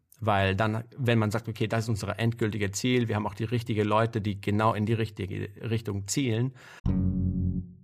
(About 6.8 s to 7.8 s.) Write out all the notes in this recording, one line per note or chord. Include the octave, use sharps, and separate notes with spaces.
F1 F#2